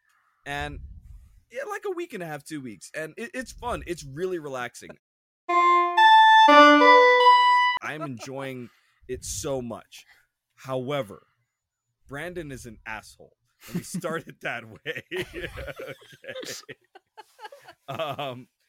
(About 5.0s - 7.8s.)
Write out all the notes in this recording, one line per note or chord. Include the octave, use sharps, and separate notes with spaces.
F4
A5
D4
B4
B5